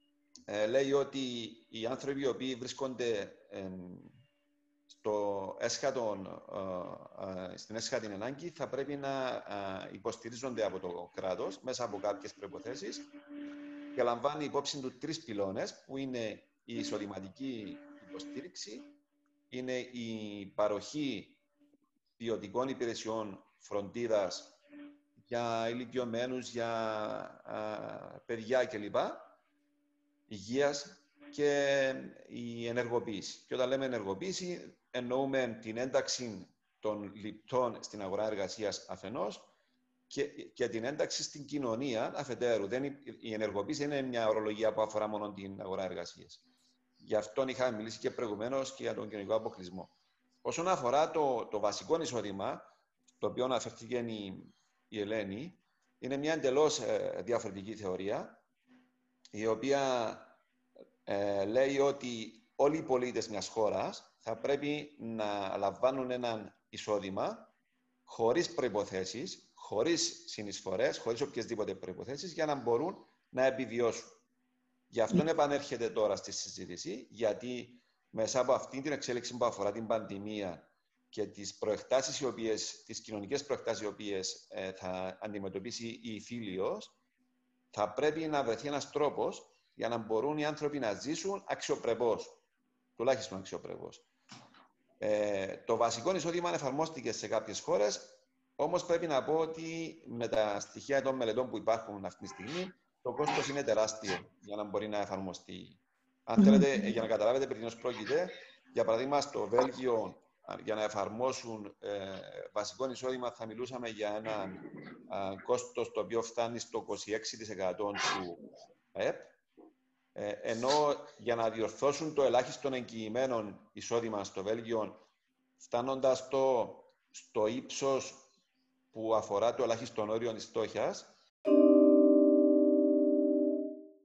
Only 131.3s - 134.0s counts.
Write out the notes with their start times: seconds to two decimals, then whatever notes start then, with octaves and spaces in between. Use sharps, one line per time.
131.45 C4 D4 D#4 G4 D5 D#5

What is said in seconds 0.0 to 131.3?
ε, λέει ότι οι άνθρωποι οι οποίοι βρίσκονται ε, στο έσχατον, ε, στην έσχατη ανάγκη θα πρέπει να υποστηρίζονται από το κράτος μέσα από κάποιες προϋποθέσεις και λαμβάνει υπόψη του τρεις πυλώνες που είναι η εισοδηματική υποστήριξη, είναι η παροχή ποιοτικών υπηρεσιών φροντίδας για ηλικιωμένους, για παιδιά κλπ. Υγείας και η ενεργοποίηση. Και όταν λέμε ενεργοποίηση, εννοούμε την ένταξη των λιπτών στην αγορά εργασίας αφενός και, και την ένταξη στην κοινωνία αφετέρου. Δεν, η ενεργοποίηση είναι μια ορολογία που αφορά μόνο την αγορά εργασίας. Γι' αυτό είχαμε μιλήσει και προηγουμένως και για τον κοινωνικό αποκλεισμό. Όσον αφορά το, το βασικό εισόδημα, το οποίο αναφέρθηκε η, η Ελένη, είναι μια εντελώς ε, διαφορετική θεωρία, η οποία ε, λέει ότι όλοι οι πολίτες μιας χώρας θα πρέπει να λαμβάνουν έναν εισόδημα χωρίς προϋποθέσεις, χωρίς συνεισφορές, χωρίς οποιασδήποτε προϋποθέσεις για να μπορούν να επιβιώσουν. Γι' αυτό επανέρχεται τώρα στη συζήτηση, γιατί μέσα από αυτή την εξέλιξη που αφορά την πανδημία και τις προεκτάσεις οι οποίες, τις κοινωνικές προεκτάσεις οι οποίες ε, θα αντιμετωπίσει η Φίλιος, θα πρέπει να βρεθεί ένας τρόπος για να μπορούν οι άνθρωποι να ζήσουν αξιοπρεπώς, τουλάχιστον αξιοπρεπώς. Ε, το βασικό εισόδημα εφαρμόστηκε σε κάποιες χώρες, όμως πρέπει να πω ότι με τα στοιχεία των μελετών που υπάρχουν αυτή τη στιγμή, το κόστος είναι τεράστιο για να μπορεί να εφαρμοστεί. Αν θέλετε, για να καταλάβετε περί πρόκειται, για παράδειγμα στο Βέλγιο για να εφαρμόσουν ε, βασικό εισόδημα θα μιλούσαμε για ένα ε, κόστος το οποίο φτάνει στο 26% του ΕΠ ε, ενώ για να διορθώσουν το ελάχιστο εγγυημένο εισόδημα στο Βέλγιο, φτάνοντας το, στο ύψος που αφορά το ελάχιστο όριο τη φτώχεια,